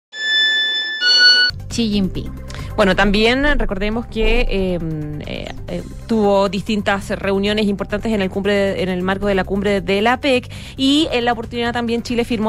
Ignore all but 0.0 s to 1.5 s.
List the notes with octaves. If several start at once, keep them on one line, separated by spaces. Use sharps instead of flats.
A6
F#6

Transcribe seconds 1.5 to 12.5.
Xi Jinping. Bueno, también recordemos que em, eh, eh, tuvo distintas reuniones importantes en el cumbre en el marco de la cumbre de la PEC y en la oportunidad también Chile firmó